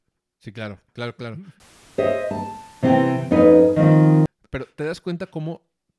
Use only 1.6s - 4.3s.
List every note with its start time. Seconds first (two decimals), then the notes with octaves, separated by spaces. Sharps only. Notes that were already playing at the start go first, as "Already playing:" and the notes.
1.98 C5 C#5 D#5 E5
2.31 A5
2.83 C3 E3 C4 E4 G5
3.31 F2 C#4 D#4 B4 G#5
3.76 D#3 F3 C4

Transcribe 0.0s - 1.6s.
Sí, claro, claro, claro.